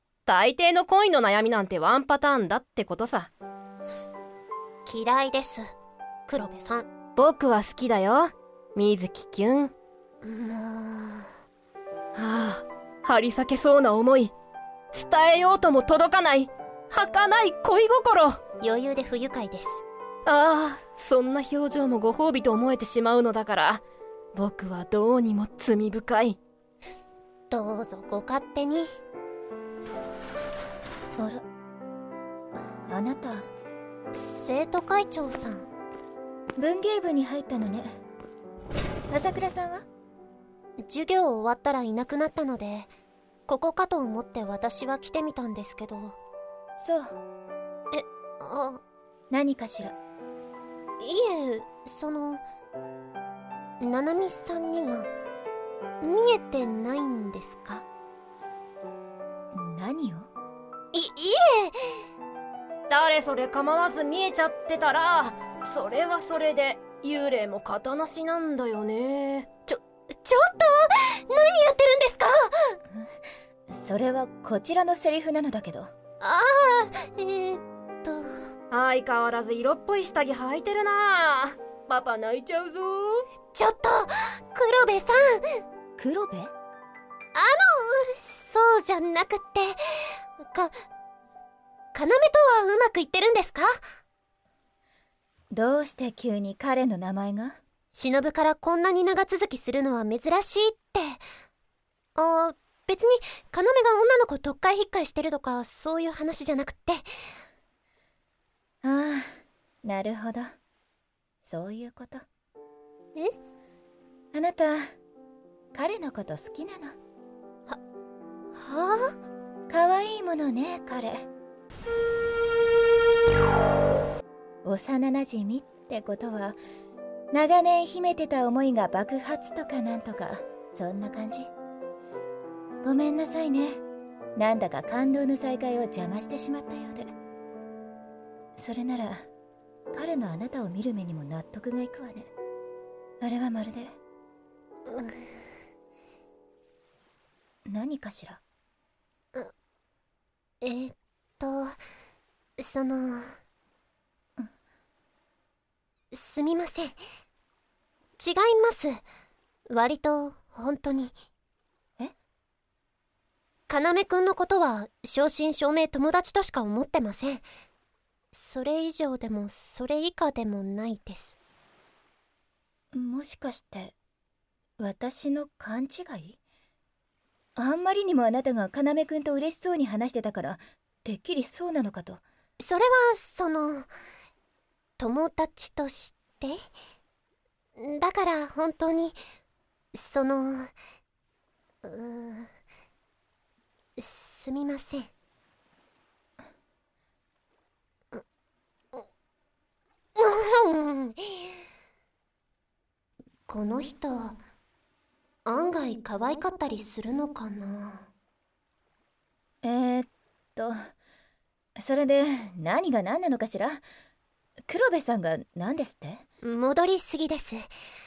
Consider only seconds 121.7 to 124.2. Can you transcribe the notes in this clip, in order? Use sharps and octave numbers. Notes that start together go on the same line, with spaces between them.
A#4
G1